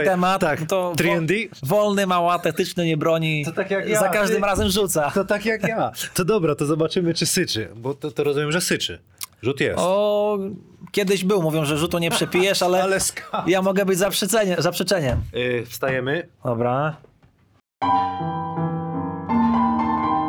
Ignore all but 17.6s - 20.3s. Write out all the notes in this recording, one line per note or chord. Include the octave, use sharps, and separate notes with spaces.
F#2 G5 B5
E3
E3
F#2
D#2 A5 C6
G5 B5
D#3
A5 C6
C6
D#3 G5 B5